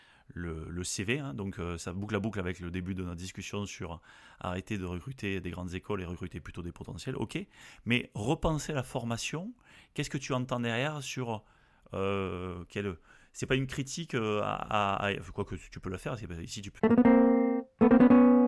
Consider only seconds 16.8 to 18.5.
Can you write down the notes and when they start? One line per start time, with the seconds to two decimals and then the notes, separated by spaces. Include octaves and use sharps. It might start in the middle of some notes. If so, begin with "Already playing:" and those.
16.83 A3
16.90 A#3
16.98 B3
17.05 A#3 C4
17.81 A3 B3
17.91 A#3 C4
18.00 B3 C#4
18.10 B3 C#4